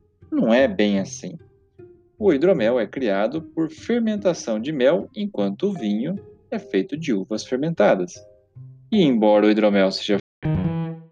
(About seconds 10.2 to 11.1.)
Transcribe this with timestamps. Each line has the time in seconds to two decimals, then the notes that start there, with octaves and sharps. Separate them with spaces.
10.45 D#3
10.55 F#2
10.64 E3